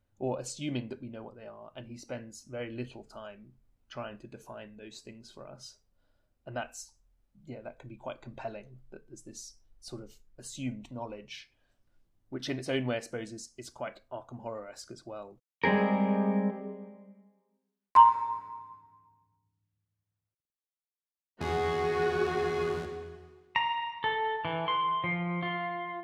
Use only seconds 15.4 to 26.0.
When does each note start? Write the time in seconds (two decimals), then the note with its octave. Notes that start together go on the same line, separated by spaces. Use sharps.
15.64 G3 G#3 C4 G#4 A#4
17.95 A#5 C6
21.41 E2 F#4 G#4
23.56 A#5
24.04 A4
24.45 E3
24.68 C6
25.04 F3
25.43 F4